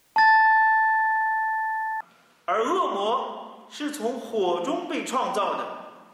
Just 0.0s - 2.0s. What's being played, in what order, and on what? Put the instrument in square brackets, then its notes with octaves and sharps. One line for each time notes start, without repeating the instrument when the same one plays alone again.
[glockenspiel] A5 A6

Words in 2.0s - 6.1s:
而恶魔是从火中被创造的。